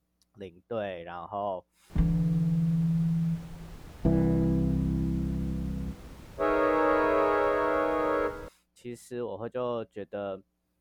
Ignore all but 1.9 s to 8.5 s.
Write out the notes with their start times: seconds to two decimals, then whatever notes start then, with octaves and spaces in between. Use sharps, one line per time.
1.96 D3 E3
4.05 C2 E3
6.40 D#4 G#4 A#4 B4 C#5 E5